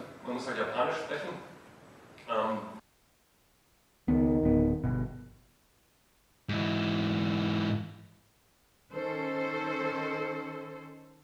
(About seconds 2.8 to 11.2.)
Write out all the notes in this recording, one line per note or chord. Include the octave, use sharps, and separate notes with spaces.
C#2 D#3 B3
D1 B3
G1 B2
G#2 E3
D#3 C#4 A4 C5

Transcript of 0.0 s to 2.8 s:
Man muss halt Japanisch sprechen, ähm,